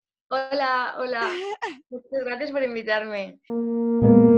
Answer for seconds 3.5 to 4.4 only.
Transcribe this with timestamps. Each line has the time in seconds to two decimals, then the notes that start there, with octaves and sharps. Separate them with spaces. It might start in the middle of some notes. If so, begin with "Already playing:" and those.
Already playing: A#3
4.02 A#2 G#3 A#3 B3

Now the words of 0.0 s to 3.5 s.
Hola, hola. Muchas gracias por invitarme.